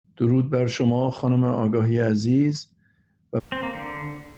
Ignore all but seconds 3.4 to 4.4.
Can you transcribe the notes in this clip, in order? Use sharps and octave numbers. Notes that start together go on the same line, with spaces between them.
C4
A#3
D3